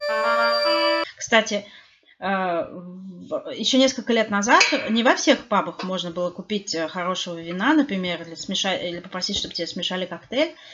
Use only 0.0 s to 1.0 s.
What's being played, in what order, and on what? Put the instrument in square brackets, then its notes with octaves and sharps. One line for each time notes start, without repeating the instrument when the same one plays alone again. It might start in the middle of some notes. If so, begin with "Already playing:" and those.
Already playing: [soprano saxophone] D5
[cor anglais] A3
A#3
A#3
E4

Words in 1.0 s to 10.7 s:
Кстати, э, еще несколько лет назад не во всех пабах можно было купить э, хорошего вина, например, или, смешать, или попросить, чтобы тебе смешали коктейль,